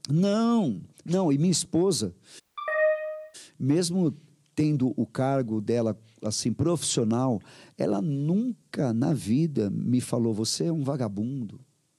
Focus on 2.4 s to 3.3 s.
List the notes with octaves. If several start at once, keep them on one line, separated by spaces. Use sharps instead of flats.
D6
D#5
D#5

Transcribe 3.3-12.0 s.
mesmo tendo o cargo dela assim profissional, ela nunca na vida me falou: você é um vagabundo,